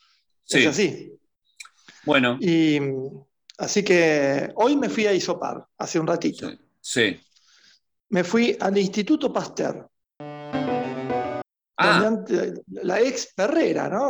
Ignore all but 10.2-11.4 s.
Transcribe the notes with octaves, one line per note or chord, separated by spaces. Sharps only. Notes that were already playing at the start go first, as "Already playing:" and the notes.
Already playing: D3
D3 C4
D3 B3
C3
C3
B2 B3
D4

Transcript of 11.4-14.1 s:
Ah, donde antes- la ex perrera, ¿no?